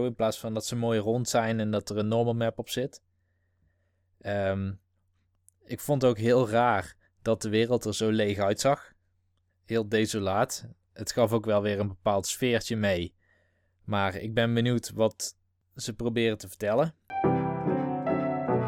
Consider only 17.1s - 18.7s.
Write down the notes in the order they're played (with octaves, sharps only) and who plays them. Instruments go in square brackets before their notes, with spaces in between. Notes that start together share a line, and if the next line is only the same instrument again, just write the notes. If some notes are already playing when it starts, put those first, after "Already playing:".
Already playing: [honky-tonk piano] G5
C3 E3 G3
D3 F#3 C4
D3 F#3 C4 E5
B2 F#3 A3